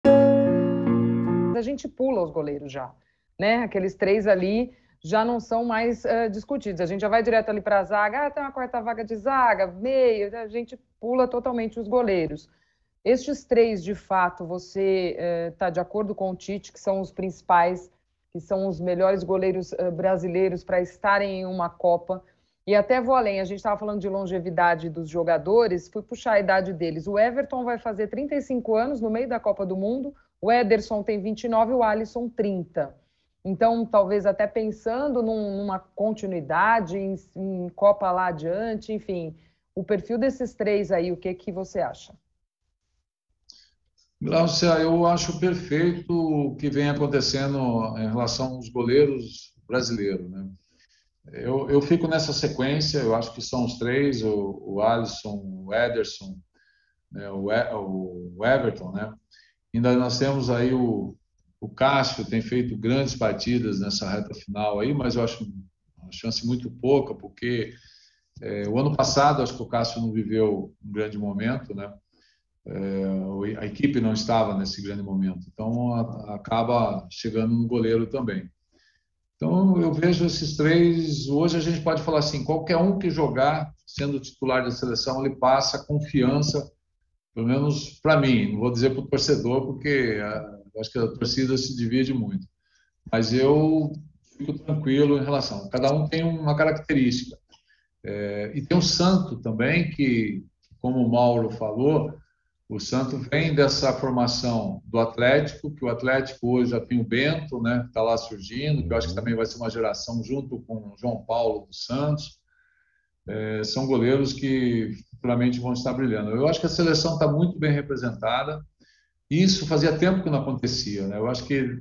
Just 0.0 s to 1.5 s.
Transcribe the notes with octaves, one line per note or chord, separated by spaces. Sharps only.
A#2 C#4
F3
A#2
F3